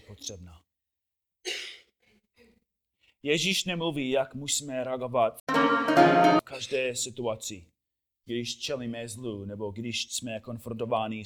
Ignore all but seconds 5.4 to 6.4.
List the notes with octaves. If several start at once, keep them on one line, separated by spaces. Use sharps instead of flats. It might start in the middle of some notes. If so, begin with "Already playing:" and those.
C4
A#3 C#4
D#4
C3 F3 G#3 C#4 F4
D#4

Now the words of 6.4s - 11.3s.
v každé situaci když čelíme zlu nebo když jsme konfrontováni